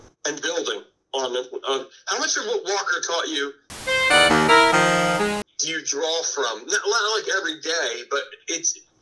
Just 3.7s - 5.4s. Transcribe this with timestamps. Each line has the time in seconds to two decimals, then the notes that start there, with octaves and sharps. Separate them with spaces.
3.87 C5
4.10 E2 D#3 D5 F#5
4.29 D#2
4.49 E4 A#4
4.71 D#3 F3
5.19 G#3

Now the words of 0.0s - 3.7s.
and building on, on how much of what Walker taught you